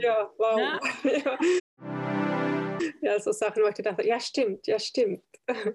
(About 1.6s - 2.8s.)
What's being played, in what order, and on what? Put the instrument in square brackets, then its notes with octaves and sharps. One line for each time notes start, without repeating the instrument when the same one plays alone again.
[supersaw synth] C3 E3 G3 D4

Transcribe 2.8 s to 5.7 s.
ja so Sachen, wo ich dachte, ja, stimmt, ja, stimmt.